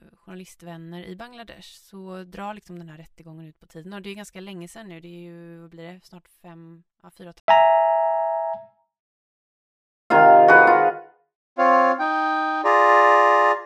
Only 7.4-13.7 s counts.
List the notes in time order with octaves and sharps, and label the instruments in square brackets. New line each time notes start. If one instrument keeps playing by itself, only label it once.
[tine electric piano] E5 G#5 A#5
[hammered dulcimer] C3 D#3 F4 F5
F#4 G#4 B4
F4
[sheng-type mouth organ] C4 F4 C#5 F5
D#4 G5
F4 G#4 D5 A#5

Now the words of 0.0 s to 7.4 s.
journalistvänner i Bangladesh så drar liksom den här rättegången ut på tiden och det är ganska länge sedan nu, det är ju, blir det, snart fem, ja, fyra och ett